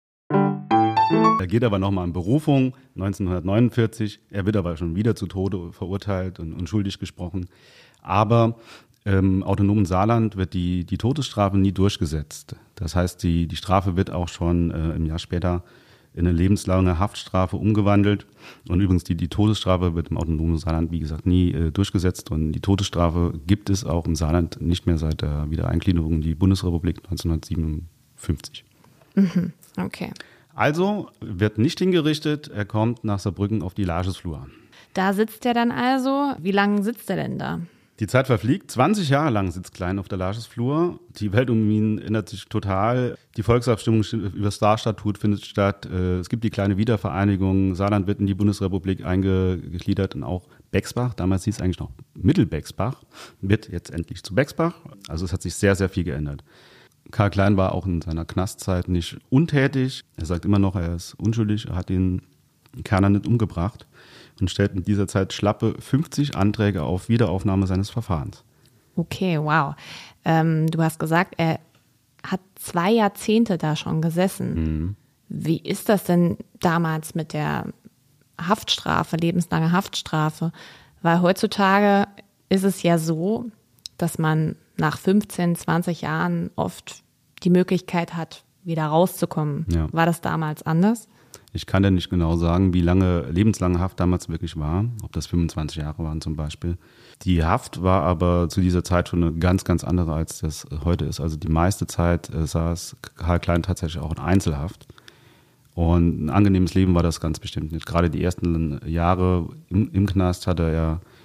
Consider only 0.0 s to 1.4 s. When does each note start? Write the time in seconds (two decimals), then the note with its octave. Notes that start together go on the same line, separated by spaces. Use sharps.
0.30 D3 G3
0.71 A2 G5
0.97 A5
1.10 E3 A3
1.24 C#6